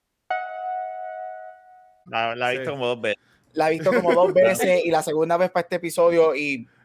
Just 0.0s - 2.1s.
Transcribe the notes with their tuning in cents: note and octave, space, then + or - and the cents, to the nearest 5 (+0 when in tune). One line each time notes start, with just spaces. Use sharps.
D#5 +40 F#5 -10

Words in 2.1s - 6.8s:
La, la he visto Sí. como dos veces. la he visto como dos veces y la segunda vez para este episodio y